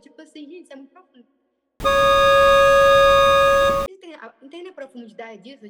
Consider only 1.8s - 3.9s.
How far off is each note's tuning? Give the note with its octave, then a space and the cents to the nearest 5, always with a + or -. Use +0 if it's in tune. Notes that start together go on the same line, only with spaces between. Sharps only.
C#5 +0 D#6 -20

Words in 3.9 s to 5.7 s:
Entende a profundidade disso?